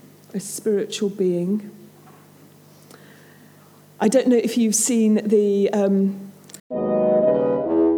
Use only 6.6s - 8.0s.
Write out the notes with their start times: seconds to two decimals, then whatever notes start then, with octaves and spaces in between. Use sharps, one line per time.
6.71 D#2 F#3 G#3 B3 D#5
7.22 D#2 C#3 G3 B4 D#5
7.65 E2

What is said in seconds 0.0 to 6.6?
a spiritual being. I don't know if you've seen the um,